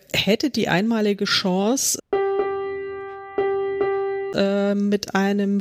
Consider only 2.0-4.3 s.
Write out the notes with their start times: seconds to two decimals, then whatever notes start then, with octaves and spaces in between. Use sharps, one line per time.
2.13 G4
2.39 G4
3.38 G4
3.81 G4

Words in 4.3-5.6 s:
äh, mit einem